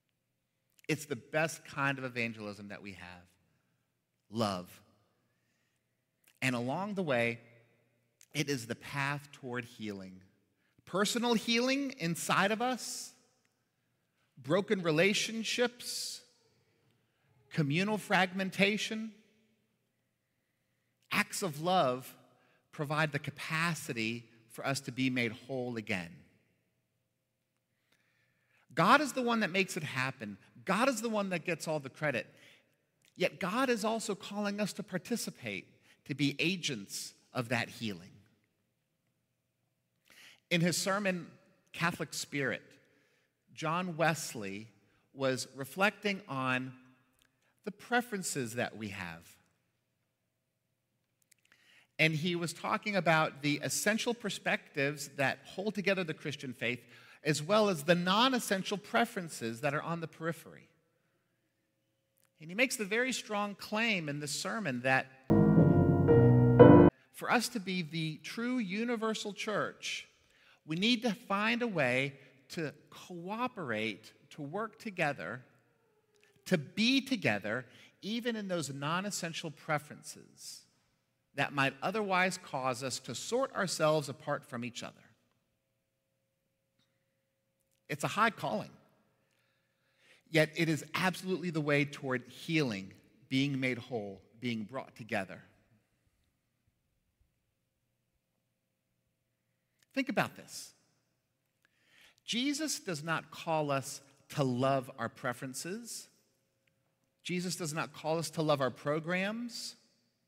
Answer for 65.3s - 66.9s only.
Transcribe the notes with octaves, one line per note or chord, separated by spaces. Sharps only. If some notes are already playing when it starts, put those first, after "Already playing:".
Already playing: G#1 G#2 E3 A#4
G1 F#2 C#3 F3
B1 B2 A#4
G1 G2 D3 F3 B4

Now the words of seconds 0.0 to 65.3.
It's the best kind of evangelism that we have love. And along the way, it is the path toward healing personal healing inside of us, broken relationships, communal fragmentation, acts of love provide the capacity for us to be made whole again. God is the one that makes it happen. God is the one that gets all the credit. Yet God is also calling us to participate, to be agents of that healing. In his sermon, Catholic Spirit, John Wesley was reflecting on the preferences that we have and he was talking about the essential perspectives that hold together the Christian faith, as well as the non essential preferences that are on the periphery. And he makes the very strong claim in this sermon that